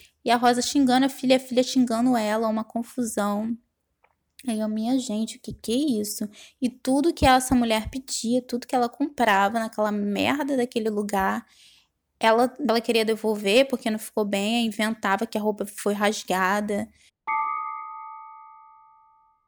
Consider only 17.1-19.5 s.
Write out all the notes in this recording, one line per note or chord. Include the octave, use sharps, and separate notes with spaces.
A5 D6 D#6 C7 C#7